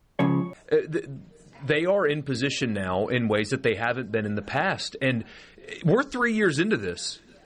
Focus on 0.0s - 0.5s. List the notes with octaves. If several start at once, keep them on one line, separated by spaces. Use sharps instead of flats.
C#2 C#3 F3 C#5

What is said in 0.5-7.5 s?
Uh, They are in position now in ways that they haven't been in the past, and we're three years into this.